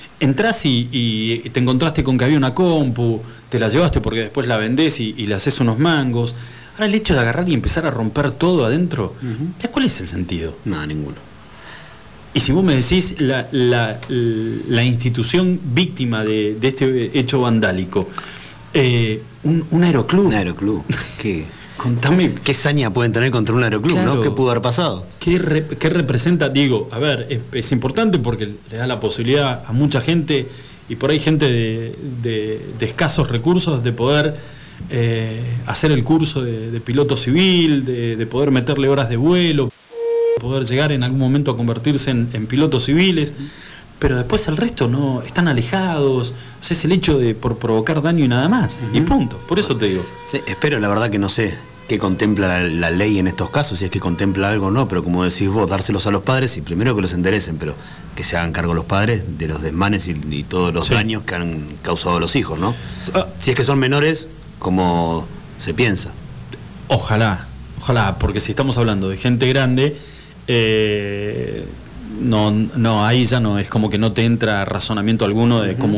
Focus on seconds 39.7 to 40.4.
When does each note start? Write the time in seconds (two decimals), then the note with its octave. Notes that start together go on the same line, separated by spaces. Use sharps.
39.94 A#4